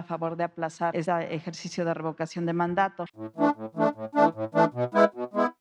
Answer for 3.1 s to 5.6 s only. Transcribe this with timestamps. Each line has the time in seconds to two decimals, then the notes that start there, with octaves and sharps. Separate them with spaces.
3.16 A2
3.36 E3 A3 D4
3.56 A2
3.75 E3 A3 D4
3.95 A2
4.15 E3 A3 D4
4.35 A2
4.55 E3 A3 D4
4.74 B2
4.94 G#3 B3 E4
5.14 B2
5.34 G#3 B3 E4